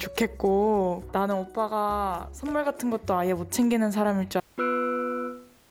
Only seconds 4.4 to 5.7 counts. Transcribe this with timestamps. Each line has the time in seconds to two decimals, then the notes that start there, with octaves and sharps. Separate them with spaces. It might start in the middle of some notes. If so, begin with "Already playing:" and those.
4.58 B3 F4 B4 E6 F#6 D7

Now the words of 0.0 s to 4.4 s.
좋겠고 나는 오빠가 선물 같은 것도 아예 못 챙기는 사람일 줄